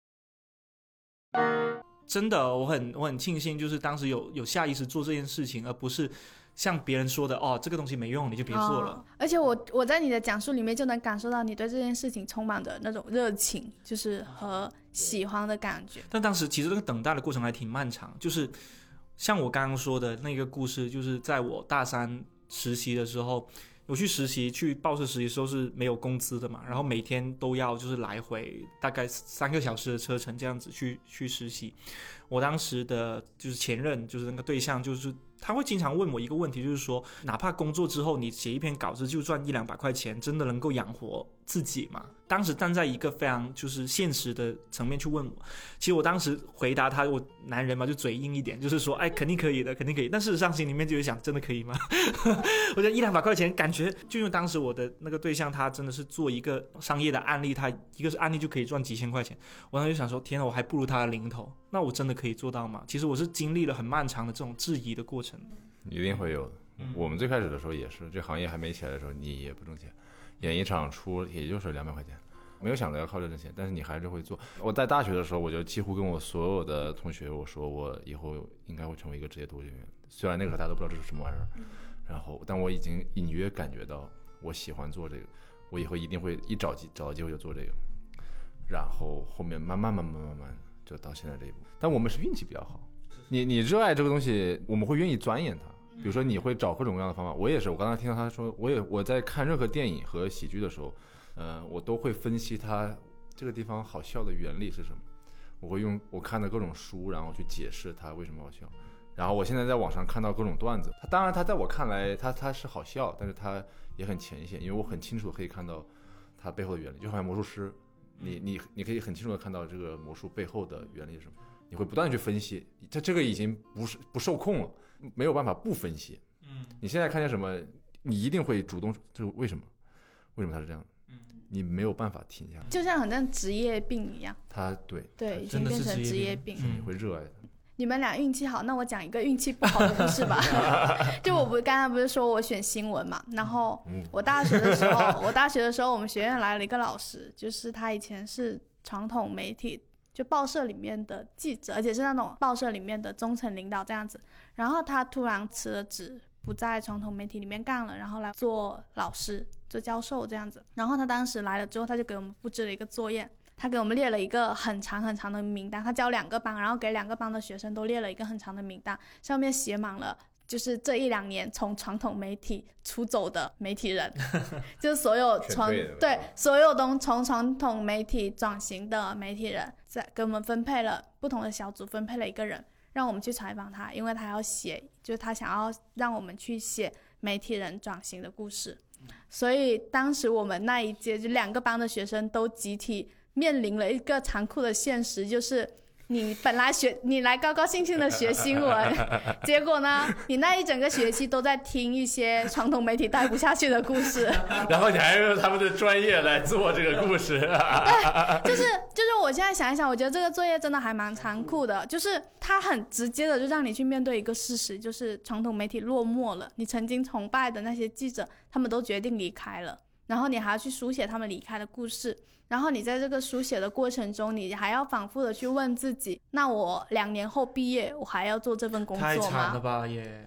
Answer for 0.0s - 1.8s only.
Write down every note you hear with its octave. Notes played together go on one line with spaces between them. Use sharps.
C3 D#3 A#3 F#5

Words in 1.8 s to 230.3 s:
真的我很我很庆幸，就是当时有有下意识做这件事情，而不是像别人说的哦，这个东西没用，你就别做了。哦而且我我在你的讲述里面就能感受到你对这件事情充满着那种热情，就是和喜欢的感觉。但当时其实这个等待的过程还挺漫长，就是像我刚刚说的那个故事，就是在我大三实习的时候，我去实习去报社实习时候是没有工资的嘛，然后每天都要就是来回大概三个小时的车程这样子去去实习。我当时的就是前任就是那个对象，就是他会经常问我一个问题，就是说，哪怕工作之后你写一篇稿子就赚一两百块钱，真的能够养活自己吗？当时站在一个非常就是现实的层面去问我，其实我当时回答他，我男人嘛就嘴硬一点，就是说，哎，肯定可以的，肯定可以。但事实上心里面就是想，真的可以吗？我觉得一两百块钱，感觉就用当时我的那个对象，他真的是做一个商业的案例，他一个是案例就可以赚几千块钱，我当时就想说，天呐，我还不如他的零头，那我真的可以做到吗？其实我是经历了很漫长的这种质疑的过程。一定会有的。我们最开始的时候也是，这行业还没起来的时候，你也不挣钱，演一场出也就是两百块钱，没有想着要靠这挣钱，但是你还是会做。我在大学的时候，我就几乎跟我所有的同学我说，我以后应该会成为一个职业脱口秀演员。虽然那个时候大家都不知道这是什么玩意儿，然后但我已经隐约感觉到我喜欢做这个，我以后一定会一找机找到机会就做这个。然后后面慢慢慢慢慢慢就到现在这一步。但我们是运气比较好，你你热爱这个东西，我们会愿意钻研它。比如说你会找各种各样的方法，我也是。我刚才听到他说，我也我在看任何电影和喜剧的时候，呃，我都会分析它这个地方好笑的原理是什么。我会用我看的各种书，然后去解释它为什么好笑。然后我现在在网上看到各种段子，它当然它在我看来，它它是好笑，但是它也很浅显，因为我很清楚可以看到它背后的原理，就好像魔术师，你你你可以很清楚的看到这个魔术背后的原理是什么，你会不断去分析，它这个已经不是不受控了，没有办法不分析。嗯，你现在看见什么，你一定会主动，这个为什么？为什么它是这样？嗯，你没有办法停下来，就像很像职业病一样，它对，对，已真的是经变成职职业业病。嗯你会热爱它。你们俩运气好，那我讲一个运气不好的故事吧。就我不刚才不是说我选新闻嘛，然后嗯我大学的时候，我大学的时候我们学院来了一个老师，就是他以前是传统媒体。就报社里面的记者，而且是那种报社里面的中层领导这样子。然后他突然辞了职，不在传统媒体里面干了，然后来做老师、做教授这样子。然后他当时来了之后，他就给我们布置了一个作业，他给我们列了一个很长很长的名单，他教两个班，然后给两个班的学生都列了一个很长的名单，上面写满了。就是这一两年从传统媒体出走的媒体人，就是所有传劝退的对所有都从传统媒体转型的媒体人，在给我们分配了不同的小组，分配了一个人，让我们去采访他，因为他要写，就是他想要让我们去写媒体人转型的故事。所以当时我们那一届就两个班的学生都集体面临了一个残酷的现实，就是你本来学 你来高高兴兴的学新闻，结果呢，你那一整个学期都在听一些传统媒体带不下去的故事。然后你还用他们的专业来做这个故事，对就是就是，我现在想一想，我觉得这个作业真的还蛮残酷的，就是它很直接的就让你去面对一个事实，就是传统媒体落寞了，你曾经崇拜的那些记者，他们都决定离开了。然后你还要去书写他们离开的故事，然后你在这个书写的过程中，你还要反复的去问自己：那我两年后毕业，我还要做这份工作太惨了吗？吧也。